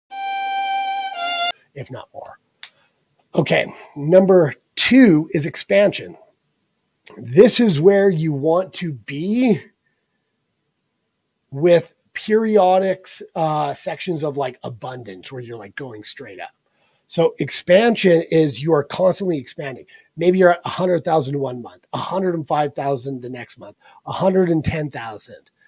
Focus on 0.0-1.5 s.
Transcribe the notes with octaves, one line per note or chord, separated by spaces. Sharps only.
G5
F5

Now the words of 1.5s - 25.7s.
if not more. Okay, number two is expansion. This is where you want to be with periodic uh, sections of like abundance where you're like going straight up. So expansion is you are constantly expanding. Maybe you're at 100,000 one month, 105,000 the next month, 110,000,